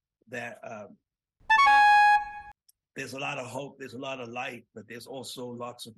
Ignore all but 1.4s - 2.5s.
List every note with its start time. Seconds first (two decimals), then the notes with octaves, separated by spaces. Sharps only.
1.50 A5
1.58 C#6
1.66 G#5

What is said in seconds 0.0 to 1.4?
that um,